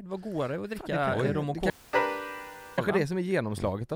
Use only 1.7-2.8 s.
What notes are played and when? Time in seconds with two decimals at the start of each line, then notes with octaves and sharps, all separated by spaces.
1.93 D4 G4 A#4 B4 B5